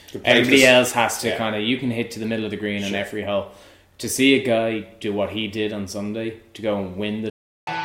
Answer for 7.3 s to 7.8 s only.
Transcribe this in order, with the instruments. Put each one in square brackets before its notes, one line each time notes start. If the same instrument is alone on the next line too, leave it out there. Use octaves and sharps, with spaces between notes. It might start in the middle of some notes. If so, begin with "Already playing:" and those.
[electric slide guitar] E3 [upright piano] F#5 A5